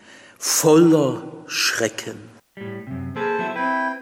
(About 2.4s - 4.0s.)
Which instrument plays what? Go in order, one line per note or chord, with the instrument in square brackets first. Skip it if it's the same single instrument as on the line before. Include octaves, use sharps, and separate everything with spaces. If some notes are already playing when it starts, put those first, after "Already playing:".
[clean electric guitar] A2 G3
F#2 C3
[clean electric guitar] A#3 G#4 B4 [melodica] A4 C5
[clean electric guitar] F#3 B3 E4
[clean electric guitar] C4 B4 [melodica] E4 G5